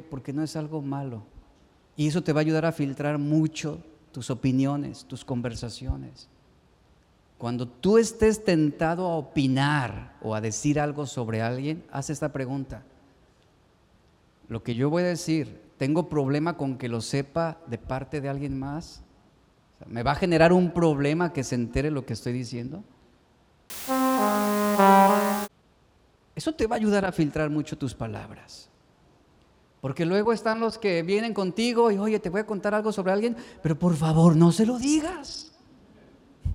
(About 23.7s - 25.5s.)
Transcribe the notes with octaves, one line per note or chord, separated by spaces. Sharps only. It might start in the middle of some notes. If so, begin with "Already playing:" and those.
C4
G#3
G3
G#3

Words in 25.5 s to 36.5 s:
Eso te va a ayudar a filtrar mucho tus palabras. Porque luego están los que vienen contigo y, oye, te voy a contar algo sobre alguien, pero por favor no se lo digas.